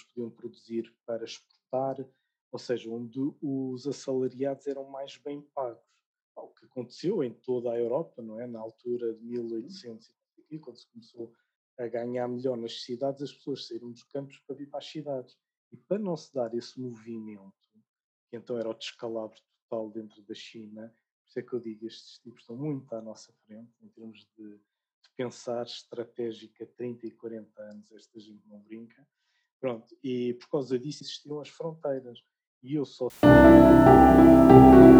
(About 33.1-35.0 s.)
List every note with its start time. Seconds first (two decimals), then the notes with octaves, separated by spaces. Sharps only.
33.23 C2 C3 E3 D4
33.44 E4
33.65 E4
33.86 C2 C3 E3 G4
34.18 E4
34.50 C2 C3 E3 G4
34.73 F#4
34.82 E4